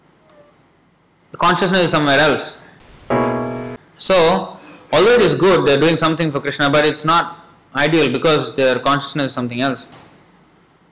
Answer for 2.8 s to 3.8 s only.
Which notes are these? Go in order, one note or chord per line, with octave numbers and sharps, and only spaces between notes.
B2 A#3 E4 G#4 C#5